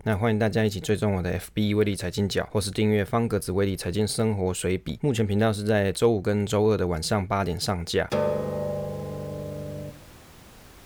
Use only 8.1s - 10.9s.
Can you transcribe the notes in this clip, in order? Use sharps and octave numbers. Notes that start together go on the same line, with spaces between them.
D2 G2 G#3